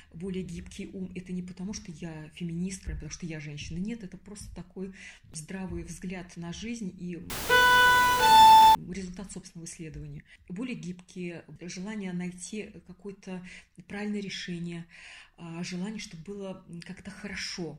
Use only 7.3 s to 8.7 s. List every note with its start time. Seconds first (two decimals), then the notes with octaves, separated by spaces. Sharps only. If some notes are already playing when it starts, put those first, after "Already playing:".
7.50 B4
8.21 A5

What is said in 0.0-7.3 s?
более гибкий ум. Это не потому, что я феминистка, потому что я женщина. Нет, это просто такой здравый взгляд на жизнь и